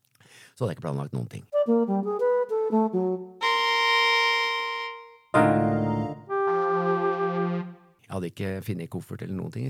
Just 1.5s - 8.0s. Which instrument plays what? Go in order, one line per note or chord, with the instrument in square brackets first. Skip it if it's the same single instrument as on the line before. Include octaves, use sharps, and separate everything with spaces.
[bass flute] D5
A#3
G3
G#4
B4
A4
A3
F#3
[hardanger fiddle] A#4 C6
[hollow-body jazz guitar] C#2 A2 [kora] D3 D#3 F4 [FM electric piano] D#5 F5 A#5
[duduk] G4
[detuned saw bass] F3